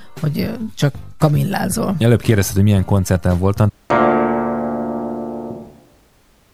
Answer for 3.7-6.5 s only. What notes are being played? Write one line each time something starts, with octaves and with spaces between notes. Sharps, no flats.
D2 A#2 A#3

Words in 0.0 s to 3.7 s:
hogy csak kamillázol. Előbb kérdezted, hogy milyen koncerten voltam.